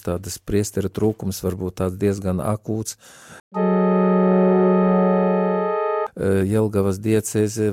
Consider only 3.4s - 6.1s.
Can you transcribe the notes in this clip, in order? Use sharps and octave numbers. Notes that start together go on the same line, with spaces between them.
F#3 G#4 A4 D#5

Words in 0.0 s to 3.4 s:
tādas priestera trūkums, varbūt tāds diezgan akūts.